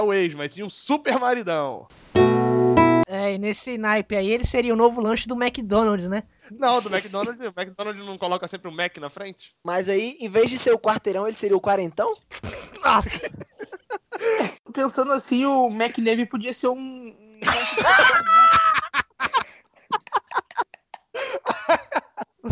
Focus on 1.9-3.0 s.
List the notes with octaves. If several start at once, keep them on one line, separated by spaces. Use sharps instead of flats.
B2 A3 F#4
E4